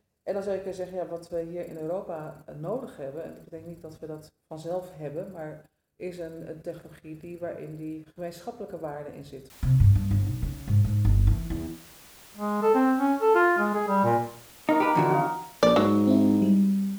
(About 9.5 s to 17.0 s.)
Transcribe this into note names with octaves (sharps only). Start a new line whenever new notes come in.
C3
G2
G2
G1
B1
C#3
G#2
G#2
G1
E3
E2
G#3
A4
C4
C#4
A4
F4
G#3
G#4
G3
A#2
D#4 E4 A#4 C#6
A#3 D#4 G4 B4
F2 D3 E3 F#4
F#4 D#5 F5
A#1 D5
G#2 F#3
C4 E4
G3